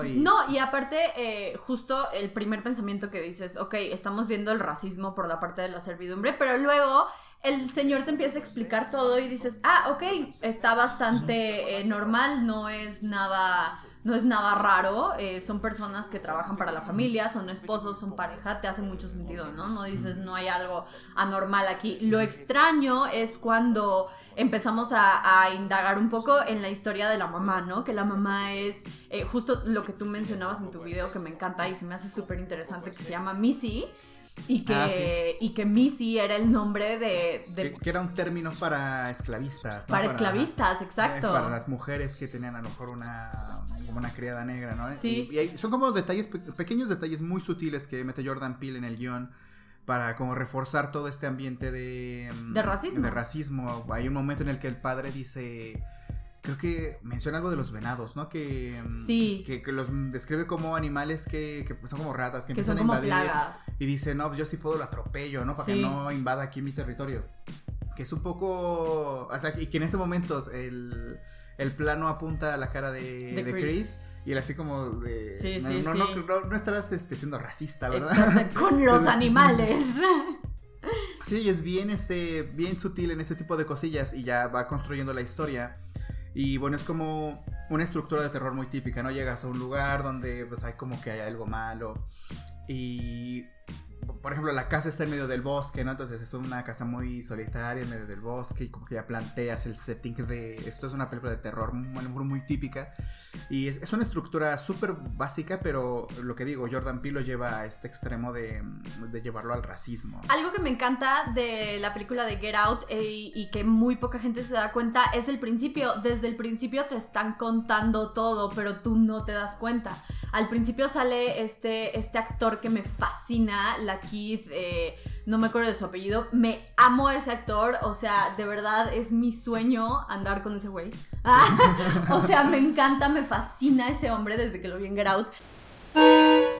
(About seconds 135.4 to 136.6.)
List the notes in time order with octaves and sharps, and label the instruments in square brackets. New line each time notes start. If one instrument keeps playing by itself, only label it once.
[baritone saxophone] D#4 [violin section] B4 C#5 A5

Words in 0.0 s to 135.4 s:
Y... No, y aparte, eh, justo el primer pensamiento que dices, ok, estamos viendo el racismo por la parte de la servidumbre, pero luego el señor te empieza a explicar todo y dices, ah, ok, está bastante eh, normal, no es nada, no es nada raro, eh, son personas que trabajan para la familia, son esposos, son pareja, te hace mucho sentido, ¿no? No dices, no hay algo anormal aquí. Lo extraño es cuando empezamos a, indagar un poco en la historia de la mamá, ¿no? Que la mamá es eh, justo lo que tú mencionabas en tu video que me encanta y se me hace súper interesante, que se llama Missy. Y que, ah, y que Missy era el nombre de... Que, era un término para esclavistas. Para, esclavistas, exacto. para las mujeres que tenían a lo mejor una, como una criada negra, ¿no? Sí. Y, son como detalles, pequeños detalles muy sutiles que mete Jordan Peele en el guion para como reforzar todo este ambiente de... De racismo. De racismo. Hay un momento en el que el padre dice creo que menciona algo de los venados, ¿no? Que, mm, sí. que, los describe como animales que, que son como ratas, que, empiezan a invadir. Y dice, no, yo sí puedo lo atropello, ¿no? Para que no invada aquí mi territorio. Que es un poco. O sea, y que en ese momento el, el plano apunta a la cara de, de, Chris. y él así como de. Sí, no, sí, no, sí. No, estarás este, siendo racista, ¿verdad? Con los animales. Sí, es bien, este, bien sutil en ese tipo de cosillas y ya va construyendo la historia. Y bueno, es como una estructura de terror muy típica, ¿no? Llegas a un lugar donde pues hay como que hay algo malo y por ejemplo, la casa está en medio del bosque, ¿no? Entonces es una casa muy solitaria en medio del bosque y como que ya planteas el setting de esto es una película de terror muy, muy típica Y es, una estructura súper básica, pero lo que digo, Jordan Peele lo lleva a este extremo de, llevarlo al racismo. Algo que me encanta de la película de Get Out eh, y que muy poca gente se da cuenta es el principio. Desde el principio te están contando todo, pero tú no te das cuenta. Al principio sale este, este actor que me fascina, la Keith, eh, no me acuerdo de su apellido. Me amo a ese actor, o sea, de verdad es mi sueño andar con ese güey. o sea, me encanta, me fascina ese hombre desde que lo vi en Get Out.